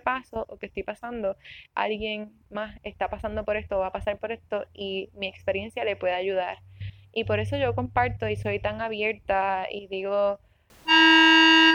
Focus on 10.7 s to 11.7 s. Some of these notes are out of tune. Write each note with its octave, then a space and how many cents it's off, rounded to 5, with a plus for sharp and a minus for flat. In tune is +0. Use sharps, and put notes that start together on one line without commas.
E4 -35 A#5 +0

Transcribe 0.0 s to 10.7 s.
paso o que estoy pasando, alguien más está pasando por esto, va a pasar por esto y mi experiencia le puede ayudar. Y por eso yo comparto y soy tan abierta y digo